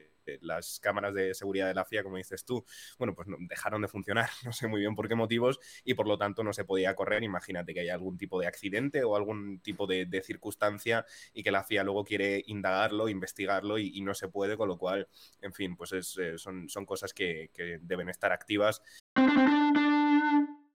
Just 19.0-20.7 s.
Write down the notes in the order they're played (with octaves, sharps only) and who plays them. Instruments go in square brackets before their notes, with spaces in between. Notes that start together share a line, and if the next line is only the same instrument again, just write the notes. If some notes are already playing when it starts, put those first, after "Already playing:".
[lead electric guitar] C4
D4
C4
D4
D4